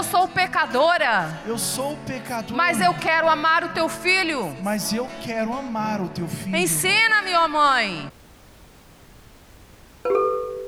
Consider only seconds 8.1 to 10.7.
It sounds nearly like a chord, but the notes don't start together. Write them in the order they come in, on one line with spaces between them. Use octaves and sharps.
B4 G4 A4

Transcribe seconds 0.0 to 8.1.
sou pecadora, Eu sou pecador. mas eu quero amar o Teu filho. Mas eu quero amar o teu filho. Ensina-me, ó Mãe,